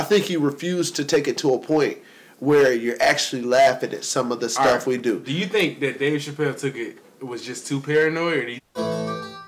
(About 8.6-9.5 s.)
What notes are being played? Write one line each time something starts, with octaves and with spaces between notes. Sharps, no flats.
A2 E3 A3 E4 B4
A4
G4
G4